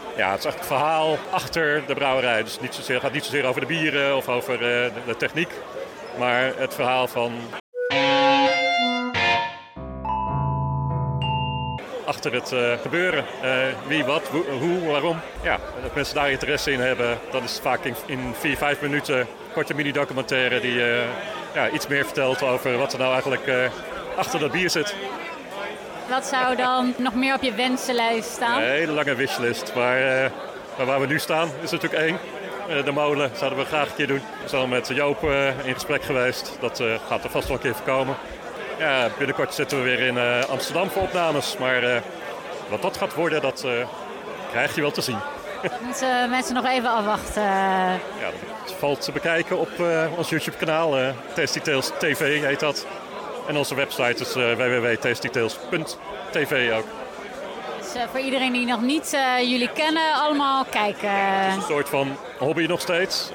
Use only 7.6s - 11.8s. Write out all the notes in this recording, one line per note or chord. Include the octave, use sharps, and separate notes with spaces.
B4
C#3 C5
F5
B3
F#2 F4 A#5
C2
A5 B5
E2 C#3
B2 E3 G3
A5 F7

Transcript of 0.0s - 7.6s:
Ja, het is echt het verhaal achter de brouwerij. Dus niet zozeer, het gaat niet zozeer over de bieren of over eh, de techniek. Maar het verhaal van